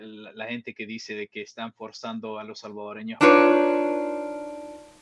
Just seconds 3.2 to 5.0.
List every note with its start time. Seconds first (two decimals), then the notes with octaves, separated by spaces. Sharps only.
3.21 D4 D#4 F4 B4 C#5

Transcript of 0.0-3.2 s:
la, gente que dice de que están forzando a los salvadoreños